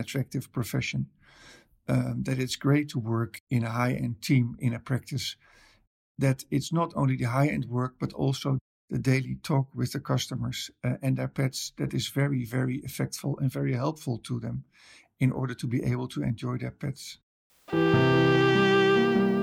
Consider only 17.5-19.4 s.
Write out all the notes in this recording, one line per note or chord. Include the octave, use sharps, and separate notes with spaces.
E3 G4
C3
E3
E3
G3
E3
A#3
G3